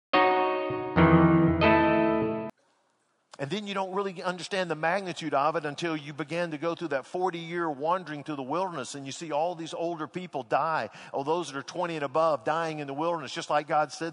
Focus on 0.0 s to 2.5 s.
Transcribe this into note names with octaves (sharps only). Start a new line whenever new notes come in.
D#4 F#4 C#5 D#5
F2 D#3 E3
A3 E4 A4 D#5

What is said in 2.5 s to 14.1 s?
And then you don't really understand the magnitude of it until you begin to go through that 40 year wandering through the wilderness and you see all these older people die. Oh, those that are 20 and above dying in the wilderness, just like God said